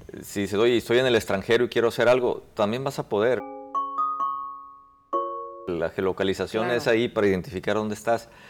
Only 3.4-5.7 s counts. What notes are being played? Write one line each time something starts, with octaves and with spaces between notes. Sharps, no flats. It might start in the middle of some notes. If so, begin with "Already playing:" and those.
Already playing: C#4 G#4 C5 G#5
C#6
D#6
C#6
F4 A#4 C#5 C#6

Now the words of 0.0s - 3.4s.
si se doy, estoy en el extranjero y quiero hacer algo, también vas a poder,